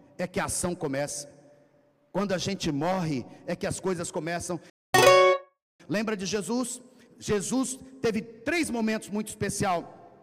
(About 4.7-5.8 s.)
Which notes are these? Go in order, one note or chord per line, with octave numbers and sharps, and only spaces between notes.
F#4 A4 B4 C#5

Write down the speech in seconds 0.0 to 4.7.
é que a ação começa. Quando a gente morre, é que as coisas começam.